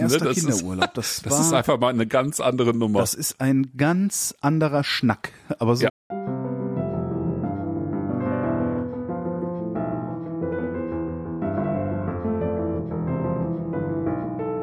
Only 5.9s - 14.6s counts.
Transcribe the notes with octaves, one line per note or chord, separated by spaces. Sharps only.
G3 F5
C3
B3
G3
F1 E5
F1
E2
F1
G2 F5
E3
G1
G2
B2 D5
C5
B2
D5
E2 E5
B3
B3
B3
F3 F5
F3
F3
A2
B1 E5
B1
E3
E3
F2 B4
B4
B3
B4
E2 C5
E2
E2
E2
G2 E5
E5
G1
E5
G1 C5
F3
F2
A3
F2 D5
E3
E1
E1
C3 C5
F3
E3
E3
G1 B4
E3
B1
B1
A4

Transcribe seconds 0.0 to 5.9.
erster ne? das Kinderurlaub. Das Ist, das war- ist einfach mal eine ganz andere Nummer. Das ist ein ganz anderer Schnack, aber so Ja.